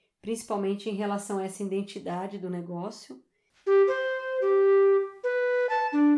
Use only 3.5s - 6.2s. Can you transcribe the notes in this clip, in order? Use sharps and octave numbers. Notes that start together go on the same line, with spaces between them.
G4
C5
G4
B4
A5
D4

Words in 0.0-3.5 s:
principalmente em relação a essa identidade do negócio.